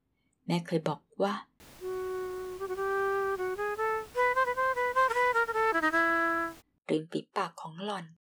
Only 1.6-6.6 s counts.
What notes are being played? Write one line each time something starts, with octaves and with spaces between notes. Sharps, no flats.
F#4
G4
F#4
G4
F#4
G#4
A4
B4
C5
B4
C5
B4
C5
A#4
B4
A#4
A#4
A4
E4
D#4
E4